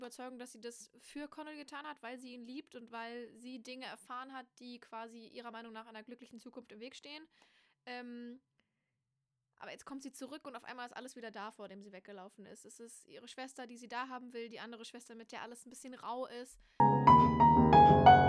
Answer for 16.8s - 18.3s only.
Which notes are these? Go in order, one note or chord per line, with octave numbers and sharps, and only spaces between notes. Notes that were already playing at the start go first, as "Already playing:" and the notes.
Already playing: C#3 G#3 B3 G#5 A#5
B3
D#2 B5
D#2
D#2 A#5
D#2
F#1 G#5
F#1
F#5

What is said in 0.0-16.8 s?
Überzeugung, dass sie das für Connell getan hat, weil sie ihn liebt und weil sie Dinge erfahren hat, die quasi ihrer Meinung nach einer glücklichen Zukunft im Weg stehen. Ähm, aber jetzt kommt sie zurück und auf einmal ist alles wieder da, vor dem sie weggelaufen ist. Es ist ihre Schwester, die sie da haben will, die andere Schwester, mit der alles ein bisschen rau ist.